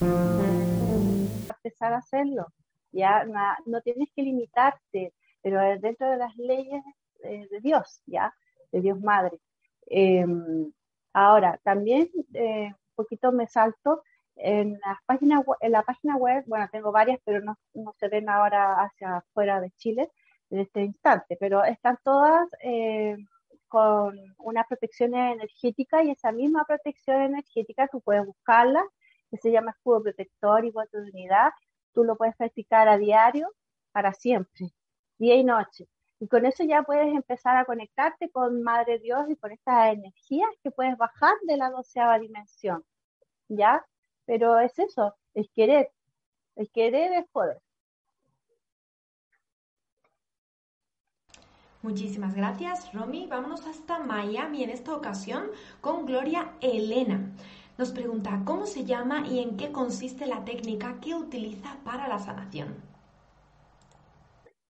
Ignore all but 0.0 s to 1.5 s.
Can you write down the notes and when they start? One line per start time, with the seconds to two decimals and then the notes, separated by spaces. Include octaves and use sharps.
0.01 A1 F3
0.24 A2
0.38 G3
0.48 A2 F3
0.72 A1
0.81 A#3
0.88 A3
0.96 A2 G3
1.19 A2